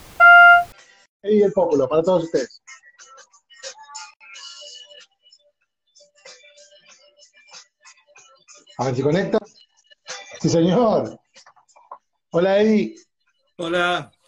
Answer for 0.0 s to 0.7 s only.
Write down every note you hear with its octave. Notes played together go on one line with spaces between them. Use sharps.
F5